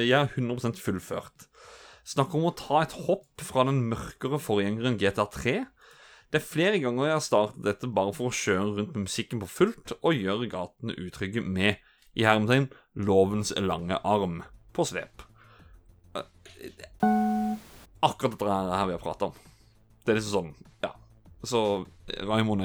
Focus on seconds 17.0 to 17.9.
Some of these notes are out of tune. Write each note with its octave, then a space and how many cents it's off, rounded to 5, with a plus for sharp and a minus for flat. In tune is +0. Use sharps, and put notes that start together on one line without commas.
A3 -40 F#5 +0